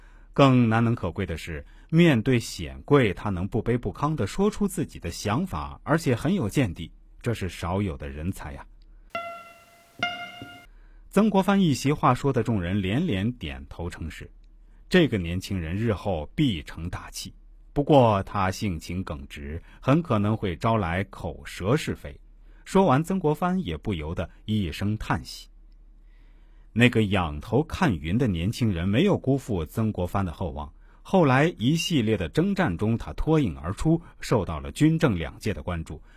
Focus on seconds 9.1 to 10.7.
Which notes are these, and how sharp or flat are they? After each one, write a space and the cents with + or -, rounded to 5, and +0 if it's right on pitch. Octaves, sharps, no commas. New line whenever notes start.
F5 -40
F5 +15